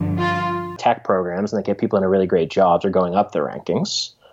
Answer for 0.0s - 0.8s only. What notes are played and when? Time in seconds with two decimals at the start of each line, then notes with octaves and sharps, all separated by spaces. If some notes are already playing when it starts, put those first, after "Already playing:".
Already playing: G2 D3 F3
0.19 F4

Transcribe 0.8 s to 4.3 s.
tech programs and that get people into really great jobs are going up the rankings.